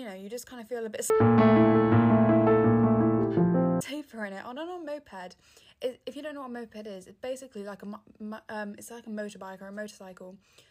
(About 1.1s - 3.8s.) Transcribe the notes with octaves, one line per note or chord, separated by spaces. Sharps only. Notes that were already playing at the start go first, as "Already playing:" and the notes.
Already playing: A4
A#2
A3
E4
A4
A#2
A3
E4
A4
A#2
A3
E4
G4
F3
C4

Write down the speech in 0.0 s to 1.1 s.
you know, you just kind of feel a bit